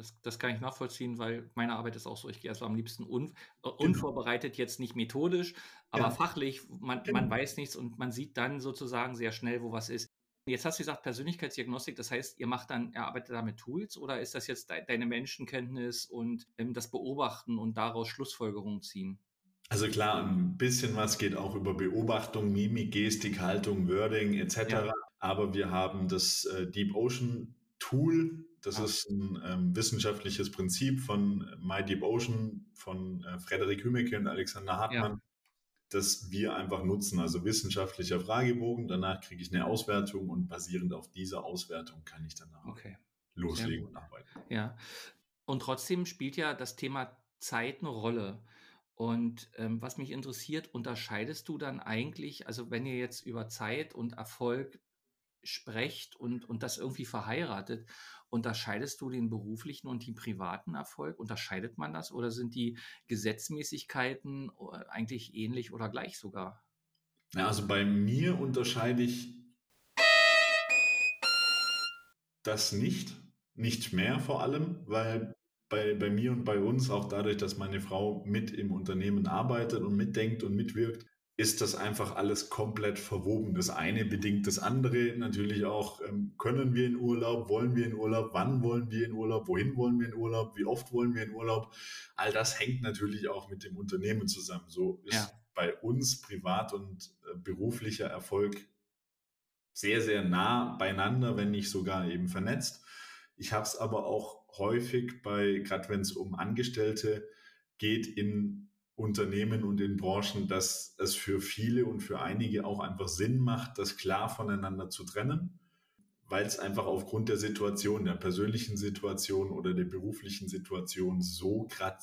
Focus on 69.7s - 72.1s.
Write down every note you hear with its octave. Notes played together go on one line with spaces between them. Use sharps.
D#5 E5
D#7
F6